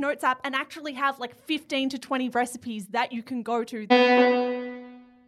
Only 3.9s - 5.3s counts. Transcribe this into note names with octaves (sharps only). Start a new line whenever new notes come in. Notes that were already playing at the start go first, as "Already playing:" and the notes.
Already playing: B3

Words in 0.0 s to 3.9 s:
notes app and actually have like 15 to 20 recipes that you can go to,